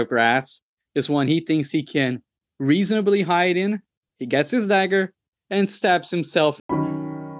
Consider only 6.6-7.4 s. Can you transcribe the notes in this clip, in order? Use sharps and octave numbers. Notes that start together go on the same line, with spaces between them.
D#3 F#3 C#4 B5